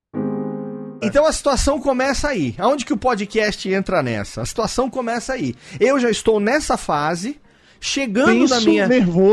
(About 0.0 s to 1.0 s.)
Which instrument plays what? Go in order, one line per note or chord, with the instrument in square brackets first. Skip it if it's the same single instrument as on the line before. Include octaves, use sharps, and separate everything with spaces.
[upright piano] D#3 G#3 B3 C4 G4